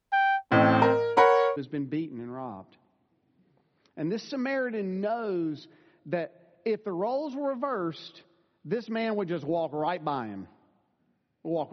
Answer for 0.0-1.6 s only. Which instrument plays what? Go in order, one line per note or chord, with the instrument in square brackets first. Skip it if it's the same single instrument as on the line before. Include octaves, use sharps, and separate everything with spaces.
[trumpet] G5
[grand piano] A1 A2 [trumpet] C4
[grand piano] A#4
[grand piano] A#4 F#5 B5 [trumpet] C#5